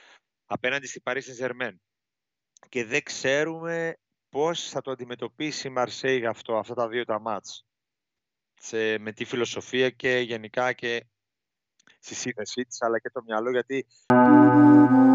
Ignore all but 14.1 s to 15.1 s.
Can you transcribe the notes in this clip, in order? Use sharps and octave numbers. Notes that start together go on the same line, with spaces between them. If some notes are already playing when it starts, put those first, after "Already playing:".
Already playing: B2
D4
D4
C4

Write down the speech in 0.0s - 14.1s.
απέναντι στη Paris Saint-Germain και δεν ξέρουμε πώς θα το αντιμετωπίσει η Μαρσέη αυτό, αυτά τα δύο τα μάτς. Σε, με τη φιλοσοφία και γενικά και στη σύνθεσή της, αλλά και το μυαλό, γιατί